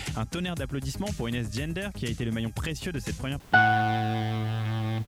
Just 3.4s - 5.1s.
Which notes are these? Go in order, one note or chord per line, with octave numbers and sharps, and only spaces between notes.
A2 F#5